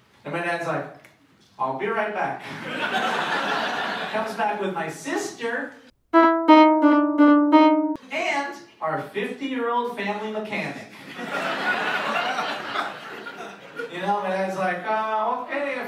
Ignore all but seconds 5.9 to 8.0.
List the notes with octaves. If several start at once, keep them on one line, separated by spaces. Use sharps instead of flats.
E4
D#4
D4
D4
D#4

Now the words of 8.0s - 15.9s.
and our 50 year old family mechanic. You know, my dad's like, uh, okay,